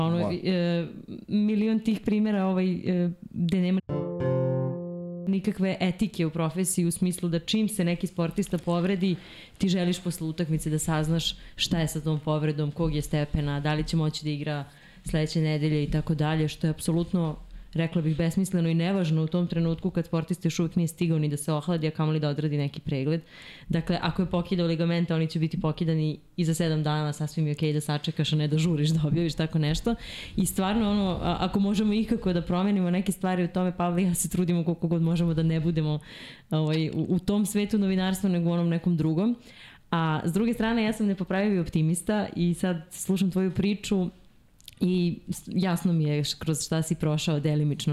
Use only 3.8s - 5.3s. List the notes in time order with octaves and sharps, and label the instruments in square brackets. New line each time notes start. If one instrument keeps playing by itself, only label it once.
[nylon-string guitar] D3 [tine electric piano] F3
[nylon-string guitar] C3 [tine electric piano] F3